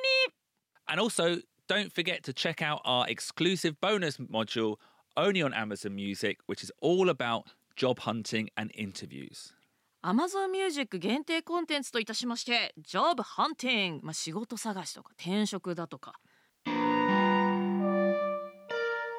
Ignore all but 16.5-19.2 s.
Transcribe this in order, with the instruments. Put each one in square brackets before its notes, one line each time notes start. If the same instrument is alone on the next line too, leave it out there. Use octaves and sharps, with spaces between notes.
[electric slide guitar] A#3 D4 [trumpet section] B4 A#5
[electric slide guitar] G3 F4
[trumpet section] D5
[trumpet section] A#4 [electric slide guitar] D5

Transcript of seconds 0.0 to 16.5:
みに And also, don't forget to check out our exclusive bonus module only on Amazon Music, which is all about job hunting and interviews. Amazon Music 限定コンテンツといたしまして Job Hunting、まあ、仕事探しとか転職だとか